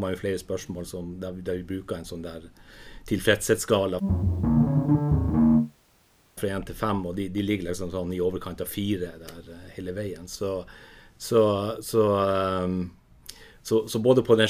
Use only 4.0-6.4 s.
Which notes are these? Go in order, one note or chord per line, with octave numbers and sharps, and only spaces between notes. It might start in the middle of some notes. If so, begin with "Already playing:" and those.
Already playing: G3
F2
F2
D3 A#3
D3
C4
D3
D4
D3
D#2 C4
D3
A#3